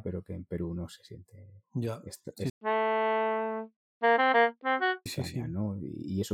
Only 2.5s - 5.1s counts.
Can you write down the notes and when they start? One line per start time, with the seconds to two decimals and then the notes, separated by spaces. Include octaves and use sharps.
2.64 A3
4.03 A#3
4.19 C4
4.34 A#3
4.65 C4
4.81 F#4